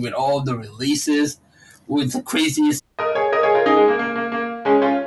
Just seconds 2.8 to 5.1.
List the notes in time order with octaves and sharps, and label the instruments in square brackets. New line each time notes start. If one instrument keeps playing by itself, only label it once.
[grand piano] A#4 D#5
G#4 C#5
A#4 D#5
G#4 C#5
F4 A#4
D#4 G#4
G#3
A#3
A#3
A#3
A#3
G#3 C#4
C#4 F4